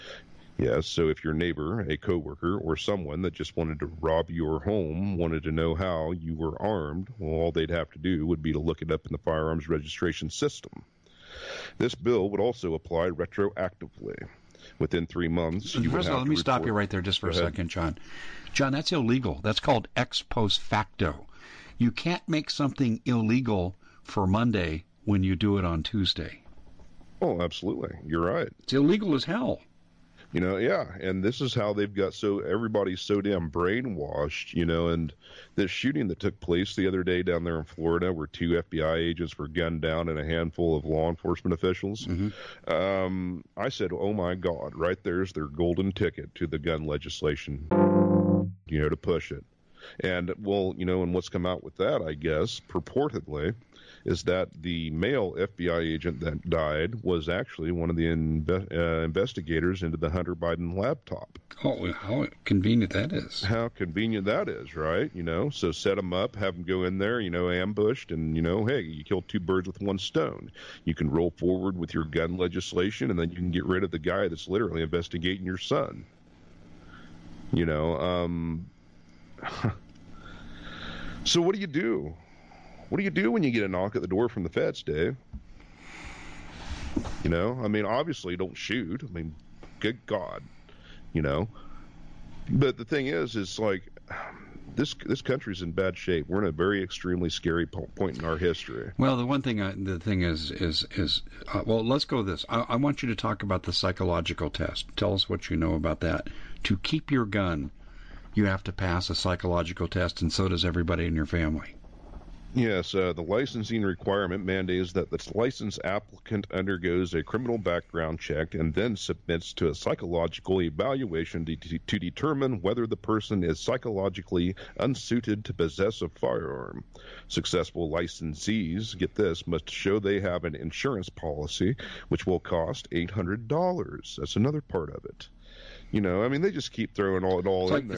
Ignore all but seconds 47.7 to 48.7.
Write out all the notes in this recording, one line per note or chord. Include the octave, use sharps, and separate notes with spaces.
G2 F3